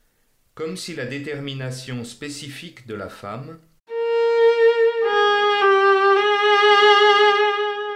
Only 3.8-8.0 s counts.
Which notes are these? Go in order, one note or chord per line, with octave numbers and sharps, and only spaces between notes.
A#4
G#4
G4
G#4